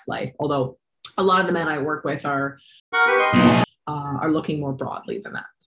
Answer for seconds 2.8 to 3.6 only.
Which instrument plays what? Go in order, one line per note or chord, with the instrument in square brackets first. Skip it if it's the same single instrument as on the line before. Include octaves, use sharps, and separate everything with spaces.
[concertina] A#4 F#5 C#6
G4 B4
D#5 C6
[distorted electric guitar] B1 A#2
A3 G#4